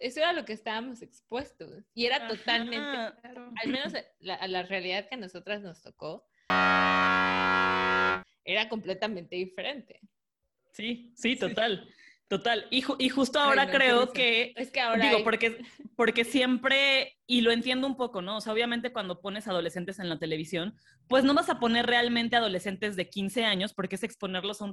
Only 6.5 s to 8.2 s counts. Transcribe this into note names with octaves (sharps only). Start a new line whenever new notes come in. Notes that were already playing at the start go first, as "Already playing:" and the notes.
Already playing: F#2 F#3 C#4 D#5
B4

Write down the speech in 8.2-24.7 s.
era completamente diferente. Sí, sí, total. Total. Y, ju- y justo ahora no, creo que Es que ahora Digo, hay- porque, porque siempre, y lo entiendo un poco, ¿no? O sea, obviamente cuando pones adolescentes en la televisión, pues no vas a poner realmente adolescentes de 15 años porque es exponerlos a un